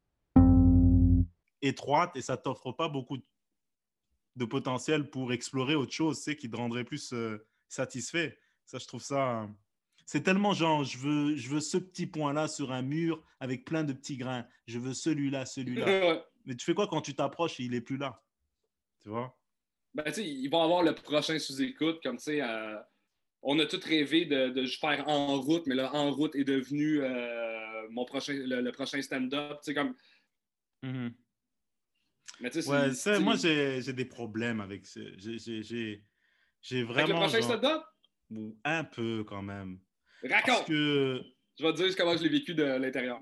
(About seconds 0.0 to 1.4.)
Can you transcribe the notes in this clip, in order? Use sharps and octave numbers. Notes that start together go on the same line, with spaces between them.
G1 F2 C4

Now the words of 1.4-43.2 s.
étroite et ça t'offre pas beaucoup de potentiel pour explorer autre chose, c'est qui te rendrait plus euh, satisfait. Ça, je trouve ça c'est tellement genre, je veux, je veux ce petit point-là sur un mur avec plein de petits grains. Je veux celui-là, celui-là. Mais tu fais quoi quand tu t'approches et il est plus là? Tu vois? Ben, tu sais, ils vont avoir le prochain sous-écoute, comme tu sais, euh, on a tous rêvé de, de, faire en route, mais là, en route est devenu euh, mon prochain, le, prochain stand-up. Tu sais, comme. Mm-hmm. Mais moi, j'ai des problèmes avec ça. J'ai vraiment. Avec le prochain stand-up Un peu quand même. Raconte! Que... Je vais te dire comment je l'ai vécu de l'intérieur.